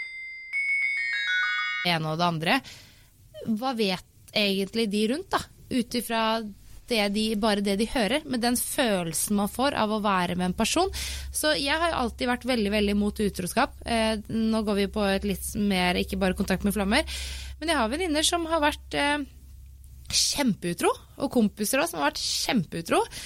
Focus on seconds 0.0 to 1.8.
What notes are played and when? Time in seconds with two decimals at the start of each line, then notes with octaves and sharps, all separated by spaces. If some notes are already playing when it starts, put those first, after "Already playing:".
Already playing: C7
0.53 C#7
0.69 C#7
0.82 C7
0.97 A#6
1.13 G#6
1.27 F#6
1.43 D#6
1.58 D#6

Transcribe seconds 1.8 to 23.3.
ene og det andre. Hva vet egentlig de rundt, da? Ut ifra det de, bare det de hører, med den følelsen man får av å være med en person. Så jeg har alltid vært veldig veldig mot utroskap. Eh, nå går vi på et litt mer ikke bare kontakt med flammer. Men jeg har venninner som har vært eh, kjempeutro, og kompiser også som har vært kjempeutro.